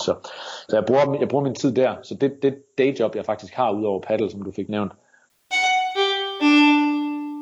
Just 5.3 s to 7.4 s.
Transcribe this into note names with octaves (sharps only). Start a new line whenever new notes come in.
F#5
G4
D4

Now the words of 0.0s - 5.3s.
Så, så jeg, bruger, jeg bruger min tid der. Så det, det dayjob, jeg faktisk har udover paddle, som du fik nævnt,